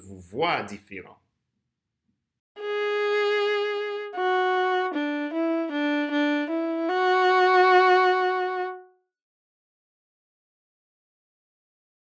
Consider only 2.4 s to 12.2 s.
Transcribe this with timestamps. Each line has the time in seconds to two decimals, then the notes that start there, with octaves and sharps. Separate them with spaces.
2.60 G#4
4.16 F#4
4.94 D4
5.33 E4
5.72 D4
6.11 D4
6.50 E4
6.88 F#4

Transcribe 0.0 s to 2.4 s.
vous voient différent.